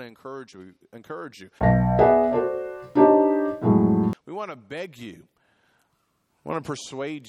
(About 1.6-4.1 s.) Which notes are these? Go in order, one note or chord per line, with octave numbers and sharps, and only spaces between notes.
B1 A#6
B3 G#4 D5 E5 F#5
F#4 A4 C5 D5
D4 D#4 G4 C5 C#5 D#5
F2 A2 F#3 G#3